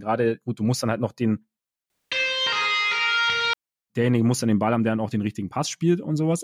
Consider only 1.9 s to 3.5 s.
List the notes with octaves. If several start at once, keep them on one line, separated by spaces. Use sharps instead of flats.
C5
A#4
G#4
A#4
A#4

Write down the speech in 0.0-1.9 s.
Gerade, gut, du musst dann halt noch den,